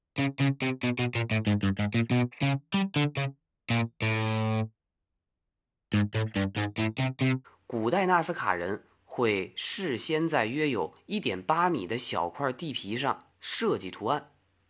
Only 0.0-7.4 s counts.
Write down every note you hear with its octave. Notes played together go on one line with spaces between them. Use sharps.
C#3
C#3
C3
B2
B2
A#2
A2
G#2
G2
G#2
A#2
B2
C#3
G3
D3
C#3
A#2
A2
G#2
A2
G2
G#2
A2
C3
C3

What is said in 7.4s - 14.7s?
古代纳斯卡人会事先在约有一点八米的小块地皮上。设计图案，